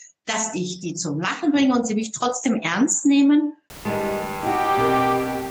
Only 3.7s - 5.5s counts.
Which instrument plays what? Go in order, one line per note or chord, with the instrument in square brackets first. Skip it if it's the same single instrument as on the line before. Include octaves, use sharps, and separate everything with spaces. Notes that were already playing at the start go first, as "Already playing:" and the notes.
[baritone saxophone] G2 [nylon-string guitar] D#3 G3 G#3
[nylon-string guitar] D#4 F#4 [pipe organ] G4 [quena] G5
[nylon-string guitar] B2 C4 A#4